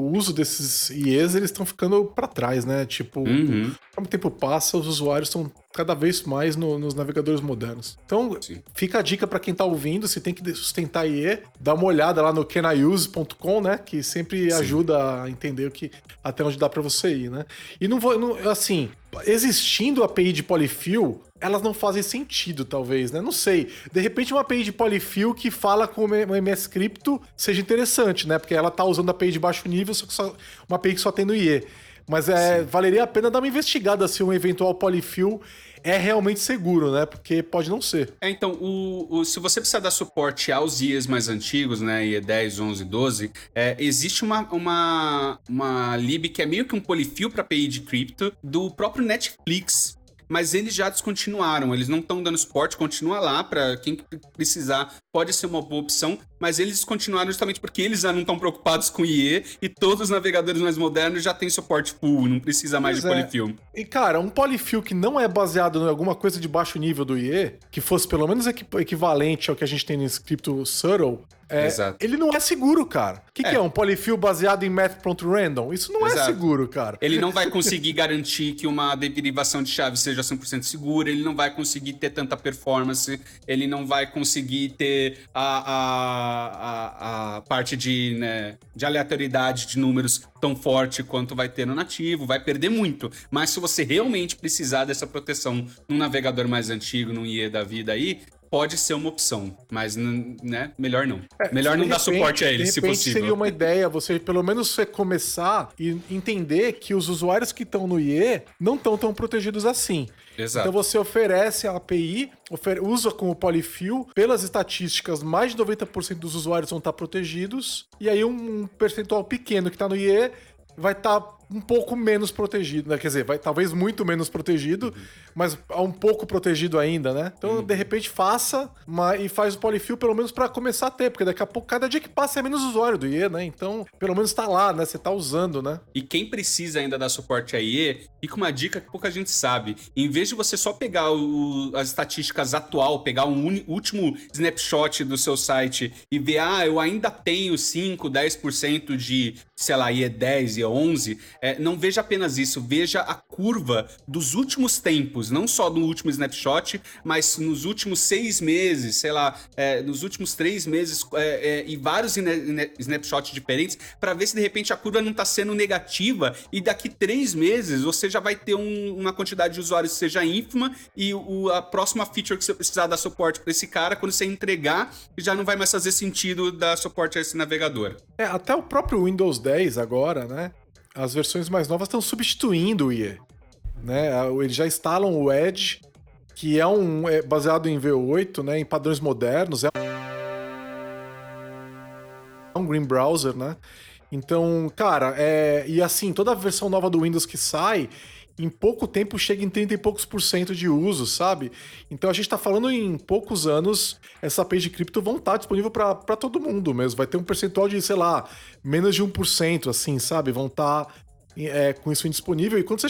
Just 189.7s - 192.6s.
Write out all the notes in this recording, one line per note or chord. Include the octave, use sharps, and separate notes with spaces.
C3 D5